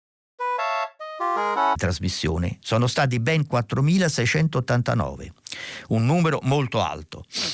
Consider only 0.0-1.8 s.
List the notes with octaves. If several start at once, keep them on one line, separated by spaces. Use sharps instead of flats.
B4
C#5 E5 F5 A5
D#5
F4 G4
G#3 G#4 A#4
C#4 E4 A4 F#5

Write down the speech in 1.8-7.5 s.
trasmissione, sono stati ben 4.689, un numero molto alto.